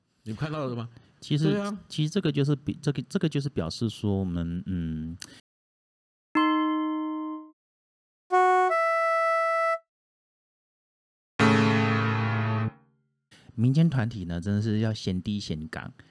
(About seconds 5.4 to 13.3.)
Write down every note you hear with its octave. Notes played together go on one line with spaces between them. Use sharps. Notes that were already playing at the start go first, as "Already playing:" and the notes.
D#4 C6
F#4
E5
D#2 A2 C#3 A3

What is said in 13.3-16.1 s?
民间团体呢，真的是要先低先刚。